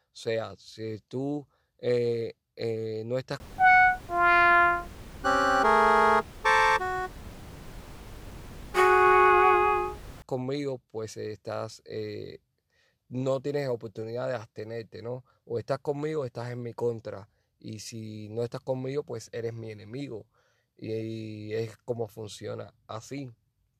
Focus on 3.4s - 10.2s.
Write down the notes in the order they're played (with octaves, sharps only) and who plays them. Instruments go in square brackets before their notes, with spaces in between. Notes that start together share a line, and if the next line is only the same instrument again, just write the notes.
[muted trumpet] F#5
F4
[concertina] C4 C#4 G4 F#6
A3 G#4 A#4
A4 C5 A5 A#5 C#6 D6
F#4
[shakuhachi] F#4 [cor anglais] G#4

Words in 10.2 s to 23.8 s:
conmigo, pues estás no tienes oportunidad de abstenerte, ¿no? O estás conmigo o estás en mi contra. Y si no estás conmigo, pues eres mi enemigo. Y, es como funciona así.